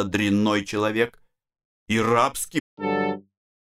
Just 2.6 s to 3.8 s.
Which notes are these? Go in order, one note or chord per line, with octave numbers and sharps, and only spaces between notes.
G2 D3 F#3 A4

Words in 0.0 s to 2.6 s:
дрянной человек, и рабски